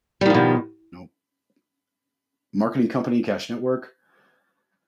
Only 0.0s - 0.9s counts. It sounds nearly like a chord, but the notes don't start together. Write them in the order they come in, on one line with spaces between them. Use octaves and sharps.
G3 D#3 F3 B2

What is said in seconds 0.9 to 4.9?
know marketing company cash network